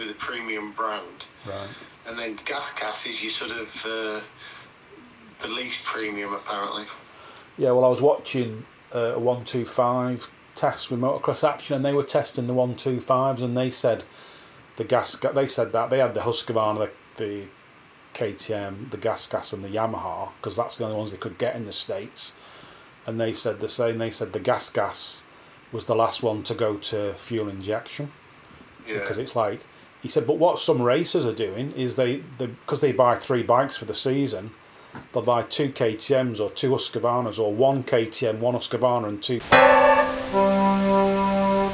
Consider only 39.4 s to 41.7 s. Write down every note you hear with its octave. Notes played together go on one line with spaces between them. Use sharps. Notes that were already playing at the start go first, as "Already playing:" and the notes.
C4 B4 C#5 D5 E5 A5
G3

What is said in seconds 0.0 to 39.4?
be the premium brand, Right. and then Gas Gas is your sort of uh, the least premium apparently. Yeah, well, I was watching uh, a one two five test with Motocross Action, and they were testing the one two fives, and they said the gas. They said that they had the Husqvarna, the, the KTM, the Gas Gas, and the Yamaha because that's the only ones they could get in the states. And they said the same. They said the Gas Gas was the last one to go to fuel injection Yeah. because it's like he said. But what some racers are doing is they because they buy three bikes for the season, they'll buy two KTM's or two Husqvarnas or one KTM, one Husqvarna, and two